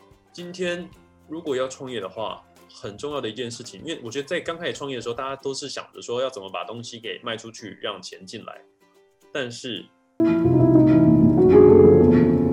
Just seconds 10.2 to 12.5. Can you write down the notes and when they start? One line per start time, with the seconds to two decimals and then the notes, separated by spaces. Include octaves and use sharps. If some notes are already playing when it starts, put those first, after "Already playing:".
Already playing: A#2 E4
10.28 F3
10.44 C2 F4
10.53 D#4
10.59 C2 E4
10.75 A2 D#4
10.91 E3 E4
11.07 A#1
11.22 A#1
11.37 F#2 F#4
11.52 D3 G#4
11.68 F#1 A4
11.84 F3
11.99 E2
12.14 C#3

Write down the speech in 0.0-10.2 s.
今天如果要创业的话，很重要的一件事情，因为我觉得在刚开始创业的时候，大家都是想着说要怎么把东西给卖出去，让钱进来。但是